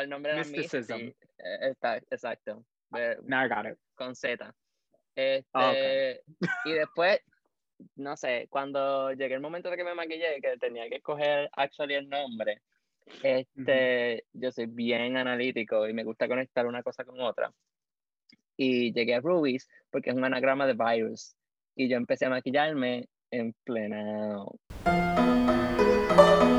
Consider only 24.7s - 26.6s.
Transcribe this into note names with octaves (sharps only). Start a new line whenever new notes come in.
F3 F5
B3 D#5
A#2 D#5
G#3 B4
F3 D#5
D5
D#5
B3 D#5